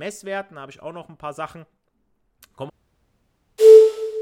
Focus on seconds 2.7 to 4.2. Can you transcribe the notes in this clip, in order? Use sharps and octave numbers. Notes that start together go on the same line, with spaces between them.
A4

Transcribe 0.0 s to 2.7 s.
Messwerten habe ich auch noch ein paar Sachen, kommen